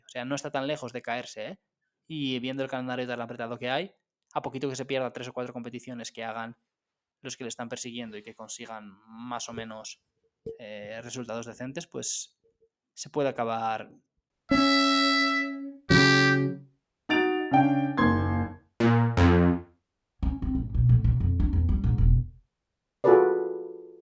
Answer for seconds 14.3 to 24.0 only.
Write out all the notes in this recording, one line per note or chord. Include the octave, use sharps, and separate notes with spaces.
C#4 E5
C#3 F#3 G4
D#4 F#4 A6 D7 F7
C#3 C#4 D4 G5
F#1 D#2 C6 G#6
A#2
F2
C#4
C4
G#1
B2
A2
C3
F2
D4
E2
G3
G#2
E1
F4 F#4 G#4 A4 B4 D5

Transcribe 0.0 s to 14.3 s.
O sea, no está tan lejos de caerse, ¿eh? Y viendo el calendario tan apretado que hay, a poquito que se pierda tres o cuatro competiciones que hagan los que le están persiguiendo y que consigan más o menos eh, resultados decentes, pues se puede acabar